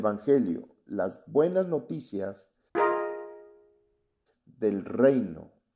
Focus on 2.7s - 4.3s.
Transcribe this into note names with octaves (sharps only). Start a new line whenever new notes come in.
F4 G#4 A#4 D#5